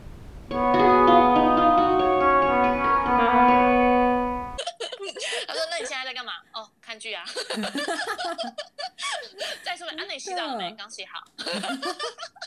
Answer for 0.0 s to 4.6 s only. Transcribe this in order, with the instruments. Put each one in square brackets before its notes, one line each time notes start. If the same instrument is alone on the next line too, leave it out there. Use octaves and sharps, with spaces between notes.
[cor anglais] B3 [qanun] C#5
[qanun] F#4
G#4
F4
D#4
F4
F#4
C#5
[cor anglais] C#4 [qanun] C#5
[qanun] C#5
[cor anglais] B3
[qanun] B4
[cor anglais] C#4
[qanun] A#4
[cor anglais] B3 [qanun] B4
[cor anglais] A#3
B3
[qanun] C#5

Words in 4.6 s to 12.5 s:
他说：“那你现在在干嘛？哦，看剧啊。再说，啊，那你洗澡了没？刚洗好。就是